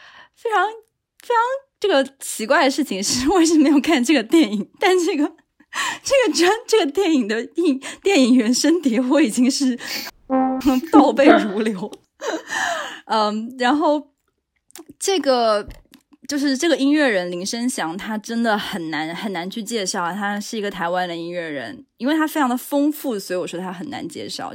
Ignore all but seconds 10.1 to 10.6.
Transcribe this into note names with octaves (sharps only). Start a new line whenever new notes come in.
C4